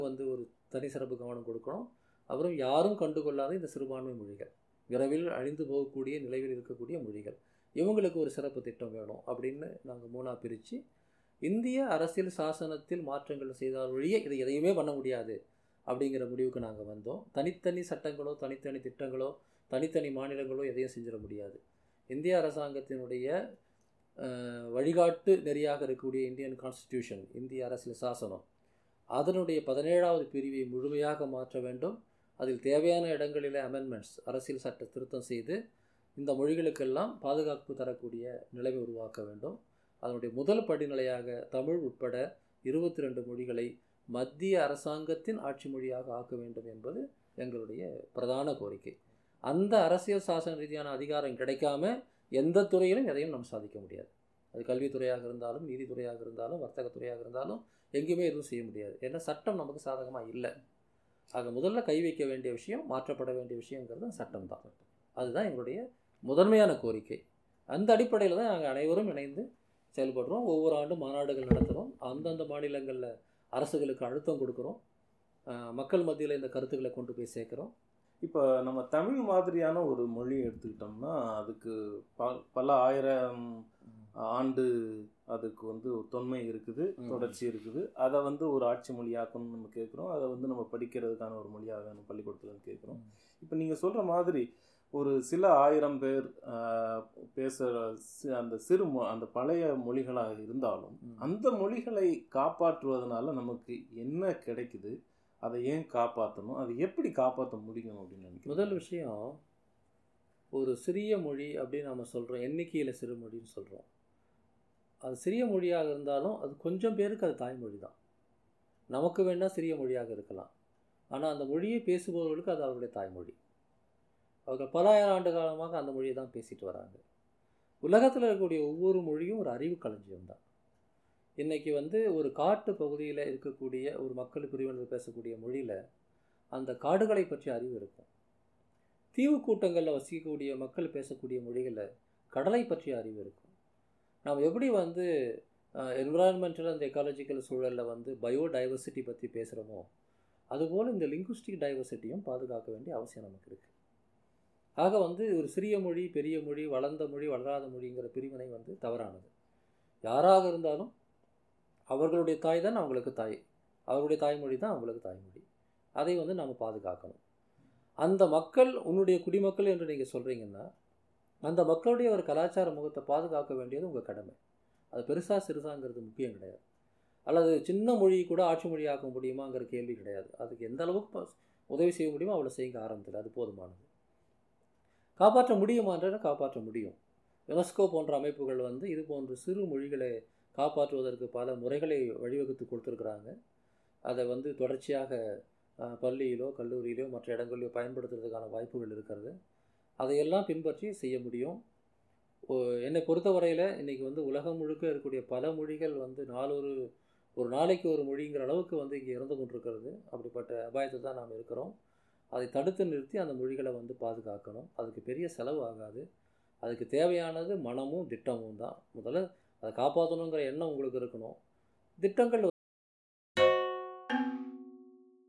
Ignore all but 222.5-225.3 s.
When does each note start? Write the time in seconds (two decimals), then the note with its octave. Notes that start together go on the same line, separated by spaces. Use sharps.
223.37 F#4 C5 D#5
224.10 B3 C4 B4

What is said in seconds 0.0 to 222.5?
வந்து ஒரு தனி சிறப்பு கவனம் கொடுக்கணும். அப்புறம் யாரும் கண்டுகொள்ளாத இந்த சிறுபான்மை மொழிகள். விரைவில் அழிந்து போகக்கூடிய நிலையில் இருக்கக்கூடிய மொழிகள். இவங்களுக்கு ஒரு சிறப்பு திட்டம் வேணும் அப்படின்னு நாங்கள் மூணாக பிரித்து இந்திய அரசியல் சாசனத்தில் மாற்றங்கள் செய்தால் ஒழிய இதை எதையுமே பண்ண முடியாது அப்படிங்கிற முடிவுக்கு நாங்கள் வந்தோம். தனித்தனி சட்டங்களோ தனித்தனி திட்டங்களோ தனித்தனி மாநிலங்களோ எதையும் செஞ்சிட முடியாது. இந்திய அரசாங்கத்தினுடைய வழிகாட்டு நெறியாக இருக்கக்கூடிய இந்தியன் கான்ஸ்டிடியூஷன் இந்திய அரசியல் சாசனம் அதனுடைய பதினேழாவது பிரிவை முழுமையாக மாற்ற வேண்டும். அதில் தேவையான இடங்களிலே அமெண்ட்மெண்ட்ஸ் அரசியல் சட்ட திருத்தம் செய்து இந்த மொழிகளுக்கெல்லாம் பாதுகாப்பு தரக்கூடிய நிலைமை உருவாக்க வேண்டும். அதனுடைய முதல் படிநிலையாக தமிழ் உட்பட இருபத்தி ரெண்டு மொழிகளை மத்திய அரசாங்கத்தின் ஆட்சி மொழியாக ஆக்க வேண்டும் என்பது எங்களுடைய பிரதான கோரிக்கை. அந்த அரசியல் சாசன ரீதியான அதிகாரம் கிடைக்காம எந்த துறையிலும் எதையும் நம்ம சாதிக்க முடியாது. அது கல்வித்துறையாக இருந்தாலும் நீதித்துறையாக இருந்தாலும் வர்த்தகத்துறையாக இருந்தாலும் எங்கேயுமே எதுவும் செய்ய முடியாது. ஏன்னா சட்டம் நமக்கு சாதகமாக இல்லை. ஆக முதல்ல கை வைக்க வேண்டிய விஷயம் மாற்றப்பட வேண்டிய விஷயங்கிறது சட்டம் தான். அதுதான் எங்களுடைய முதன்மையான கோரிக்கை. அந்த அடிப்படையில் தான் நாங்கள் அனைவரும் இணைந்து செயல்படுறோம். ஒவ்வொரு ஆண்டும் மாநாடுகள் நடத்துகிறோம் அந்தந்த மாநிலங்களில் அரசுகளுக்கு அழுத்தம் கொடுக்குறோம். மக்கள் மத்தியில் இந்த கருத்துக்களை கொண்டு போய் சேர்க்குறோம். இப்போ நம்ம தமிழ் மாதிரியான ஒரு மொழி எடுத்துக்கிட்டோம்னா அதுக்கு ப பல ஆயிரம் ஆண்டு அதுக்கு வந்து ஒரு தொன்மை இருக்குது. தொடர்ச்சி இருக்குது. அதை வந்து ஒரு ஆட்சி மொழியாக்கணும்னு நம்ம கேட்குறோம். அதை வந்து நம்ம படிக்கிறதுக்கான ஒரு மொழியாக வேணும் பள்ளிக்கூடத்தில் கேட்குறோம். இப்போ நீங்கள் சொல்கிற மாதிரி ஒரு சில ஆயிரம் பேர் பேசுகிற அந்த சிறு மொ அந்த பழைய மொழிகளாக இருந்தாலும். அந்த மொழிகளை காப்பாற்றுவதனால நமக்கு என்ன கிடைக்குது? அதை ஏன் காப்பாற்றணும் அதை எப்படி காப்பாற்ற முடியும் அப்படின்னு நினைக்கிறேன் முதல் விஷயம் ஒரு சிறிய மொழி அப்படின்னு நம்ம சொல்கிறோம் எண்ணிக்கையில் சிறு மொழின்னு சொல்கிறோம் அது சிறிய மொழியாக இருந்தாலும் அது கொஞ்சம் பேருக்கு அது தாய்மொழி தான். நமக்கு வேணால் சிறிய மொழியாக இருக்கலாம். ஆனால் அந்த மொழியை பேசுபவர்களுக்கு அது அவருடைய தாய்மொழி. அவர்கள் பலாயிரம் ஆண்டு காலமாக அந்த மொழியை தான் பேசிட்டு வராங்க. உலகத்தில் இருக்கக்கூடிய ஒவ்வொரு மொழியும் ஒரு அறிவு களஞ்சியம் தான். இன்றைக்கி வந்து ஒரு காட்டு பகுதியில் இருக்கக்கூடிய ஒரு மக்கள் பிரிவினர் பேசக்கூடிய மொழியில் அந்த காடுகளை பற்றிய அறிவு இருக்கும். தீவு கூட்டங்களில் வசிக்கக்கூடிய மக்கள் பேசக்கூடிய மொழிகளில் கடலை பற்றிய அறிவு இருக்கும். நாம் எப்படி வந்து என்விரான்மெண்டல் அந்த எக்காலஜிக்கல் சூழலில் வந்து பயோடைவர்சிட்டி பற்றி பேசுகிறோமோ அதுபோல் இந்த லிங்குஸ்டிக் டைவர்சிட்டியும் பாதுகாக்க வேண்டிய அவசியம் நமக்கு இருக்குது ஆக வந்து ஒரு சிறிய மொழி பெரிய மொழி வளர்ந்த மொழி வளராத மொழிங்கிற பிரிவினை வந்து தவறானது. யாராக இருந்தாலும் அவர்களுடைய தாய் தான் அவங்களுக்கு தாய். அவருடைய தாய்மொழி தான் அவங்களுக்கு தாய்மொழி. அதை வந்து நம்ம பாதுகாக்கணும். அந்த மக்கள் உன்னுடைய குடிமக்கள் என்று நீங்கள் சொல்கிறீங்கன்னா அந்த மக்களுடைய ஒரு கலாச்சார முகத்தை பாதுகாக்க வேண்டியது உங்கள் கடமை. அது பெருசாக சிறுசாங்கிறது முக்கியம் கிடையாது. அல்லது சின்ன மொழி கூட ஆட்சி மொழியாக்க முடியுமாங்கிற கேள்வி கிடையாது. அதுக்கு எந்த அளவுக்கு உதவி செய்ய முடியுமோ அவ்வளோ செய்ய ஆரம்பத்தில் அது போதுமானது. காப்பாற்ற முடியுமான்ற காப்பாற்ற முடியும். யுனெஸ்கோ போன்ற அமைப்புகள் வந்து இது போன்ற சிறு மொழிகளை காப்பாற்றுவதற்கு பல முறைகளை வழிவகுத்து கொடுத்துருக்குறாங்க. அதை வந்து தொடர்ச்சியாக பள்ளியிலோ கல்லூரியிலோ மற்ற இடங்களிலோ பயன்படுத்துறதுக்கான வாய்ப்புகள் இருக்கிறது. அதையெல்லாம் பின்பற்றி செய்ய முடியும். ஓ- என்னை பொறுத்தவரையில் இன்றைக்கி வந்து உலகம் முழுக்க இருக்கக்கூடிய பல மொழிகள் வந்து நாலொரு ஒரு நாளைக்கு ஒரு மொழிங்கிற அளவுக்கு வந்து இங்கே இறந்து கொண்டிருக்கிறது. அப்படிப்பட்ட அபாயத்தை தான் நாம் இருக்கிறோம். அதை தடுத்து நிறுத்தி அந்த மொழிகளை வந்து பாதுகாக்கணும். அதுக்கு பெரிய செலவு ஆகாது. அதுக்கு தேவையானது மனமும் திட்டமும் தான். முதல்ல அதை காப்பாற்றணுங்கிற எண்ணம் உங்களுக்கு இருக்கணும். திட்டங்கள்